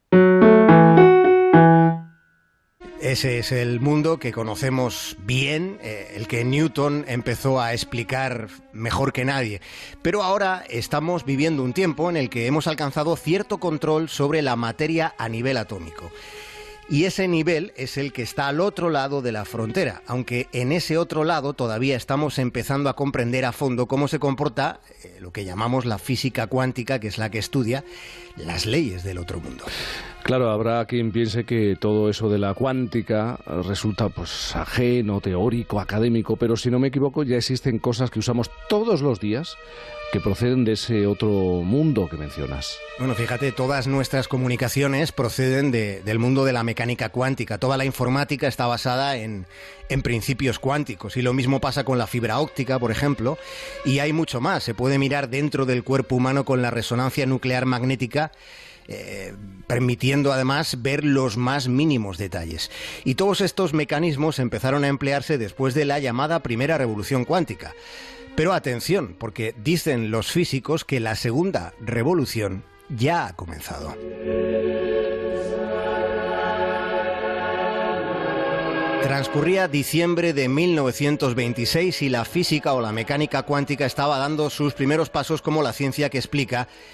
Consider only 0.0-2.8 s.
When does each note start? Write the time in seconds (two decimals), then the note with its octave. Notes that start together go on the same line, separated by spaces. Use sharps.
0.12 F#3
0.42 A3
0.68 E3
0.97 F#4
1.24 F#4
1.53 E3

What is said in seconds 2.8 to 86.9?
Ese es el mundo que conocemos bien, eh, el que Newton empezó a explicar mejor que nadie. Pero ahora estamos viviendo un tiempo en el que hemos alcanzado cierto control sobre la materia a nivel atómico. Y ese nivel es el que está al otro lado de la frontera, aunque en ese otro lado todavía estamos empezando a comprender a fondo cómo se comporta eh, lo que llamamos la física cuántica, que es la que estudia las leyes del otro mundo. Claro, habrá quien piense que todo eso de la cuántica resulta pues ajeno, teórico, académico, pero si no me equivoco ya existen cosas que usamos todos los días que proceden de ese otro mundo que mencionas. Bueno, fíjate, todas nuestras comunicaciones proceden de- del mundo de la mecánica cuántica. Toda la informática está basada en, en principios cuánticos. Y lo mismo pasa con la fibra óptica, por ejemplo. Y hay mucho más. Se puede mirar dentro del cuerpo humano con la resonancia nuclear magnética. Eh, permitiendo además ver los más mínimos detalles. Y todos estos mecanismos empezaron a emplearse después de la llamada primera revolución cuántica. Pero atención, porque dicen los físicos que la segunda revolución ya ha comenzado. Transcurría diciembre de 1926 y la física o la mecánica cuántica estaba dando sus primeros pasos como la ciencia que explica